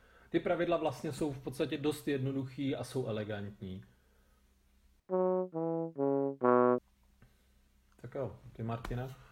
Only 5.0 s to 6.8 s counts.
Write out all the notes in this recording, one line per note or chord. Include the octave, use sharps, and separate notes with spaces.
F#3
E3
C#3
B2